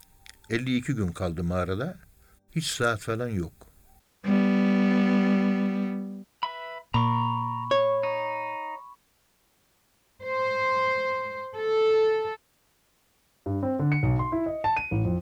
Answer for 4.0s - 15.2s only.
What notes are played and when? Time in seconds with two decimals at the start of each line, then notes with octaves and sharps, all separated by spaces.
4.25 G3 B3
6.43 B4 E5 B5
6.94 A#2 A#5 B5 C#6 D6
7.71 C#5
8.03 D#4
10.22 C5
11.55 A4
13.46 G2
13.63 C4
13.79 D3
13.92 C#7
14.03 B1
14.19 C6
14.32 E4
14.46 D#5
14.64 A5
14.77 D#7
14.91 A1
15.05 F2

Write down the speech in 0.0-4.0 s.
52 gün kaldı mağarada. Hiç saat falan yok.